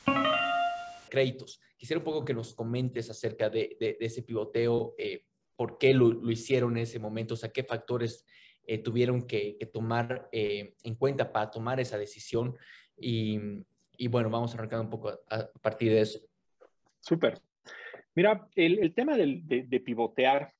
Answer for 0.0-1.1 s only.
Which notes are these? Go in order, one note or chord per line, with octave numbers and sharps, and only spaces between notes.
C#4
E5
D#5
F5